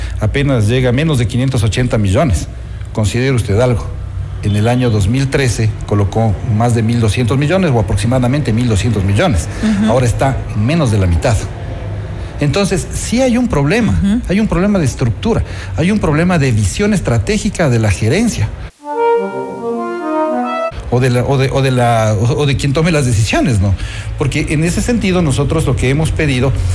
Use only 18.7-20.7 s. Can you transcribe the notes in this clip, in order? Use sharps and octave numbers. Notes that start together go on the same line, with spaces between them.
D4
A#4
G3
C3
F#2
A#3
F4
D#4
B3
E5